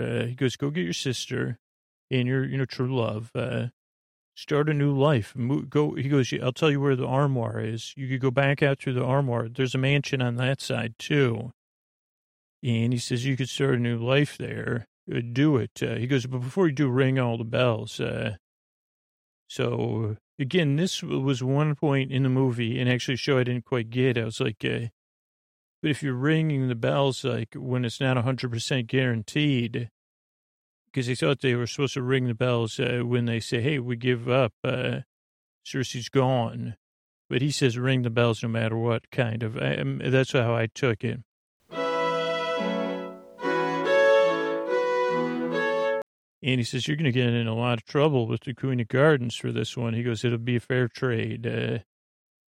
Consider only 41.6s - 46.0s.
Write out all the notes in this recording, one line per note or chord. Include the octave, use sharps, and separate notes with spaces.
E3 C#4 B4 E5
F#3 A3 C#4
E3 C#4 F#4 B4
A4 C#5
E3 C#4
F#4 B4
E3 B3
A4 C#5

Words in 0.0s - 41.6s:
Uh, he goes, go get your sister in your, you know, true love, uh, start a new life. go, he goes, I'll tell you where the armoire is. You could go back out through the armoire. There's a mansion on that side too. And he says, you could start a new life there. Uh, do it. Uh, he goes, but before you do, ring all the bells. Uh, so again, this was one point in the movie and actually show I didn't quite get. I was like, uh, but if you're ringing the bells, like when it's not hundred percent guaranteed, because they thought they were supposed to ring the bells uh, when they say, "Hey, we give up. Uh, Cersei's gone," but he says, "Ring the bells no matter what." Kind of. I, um, that's how I took it.